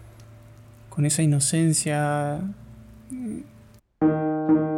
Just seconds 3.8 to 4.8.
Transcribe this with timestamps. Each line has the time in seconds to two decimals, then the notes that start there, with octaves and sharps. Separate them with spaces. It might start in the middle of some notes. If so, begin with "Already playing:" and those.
4.01 D#3
4.49 D#3